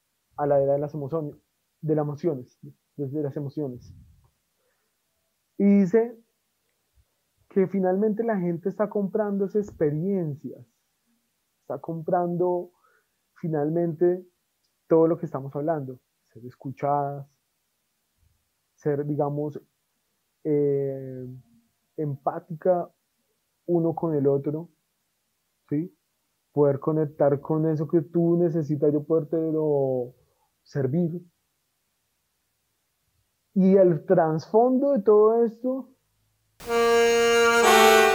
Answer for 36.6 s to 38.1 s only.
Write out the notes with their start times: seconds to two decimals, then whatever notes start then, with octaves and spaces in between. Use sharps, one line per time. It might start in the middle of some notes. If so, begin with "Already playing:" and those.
36.66 A#3
37.63 A3 F#4 G4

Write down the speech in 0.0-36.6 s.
a la era de las emociones, de las emociones, desde las emociones. Y dice que finalmente la gente está comprando esas experiencias, está comprando finalmente todo lo que estamos hablando, ser escuchadas, ser, digamos, eh, empática uno con el otro, ¿sí? Poder conectar con eso que tú necesitas, yo lo servir. Y el trasfondo de todo esto